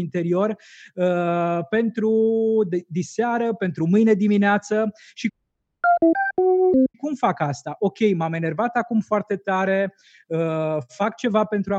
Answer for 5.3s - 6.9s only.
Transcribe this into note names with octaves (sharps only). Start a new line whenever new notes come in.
F5
E4
G5
F#4
C4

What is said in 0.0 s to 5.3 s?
interior uh, pentru diseară, pentru mâine dimineață și